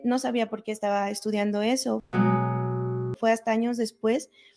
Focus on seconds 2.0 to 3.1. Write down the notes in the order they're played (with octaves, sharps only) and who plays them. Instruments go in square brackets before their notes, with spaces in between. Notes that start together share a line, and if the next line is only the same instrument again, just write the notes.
[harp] B2 F#3 G#3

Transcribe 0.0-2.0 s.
No sabía por qué estaba estudiando eso.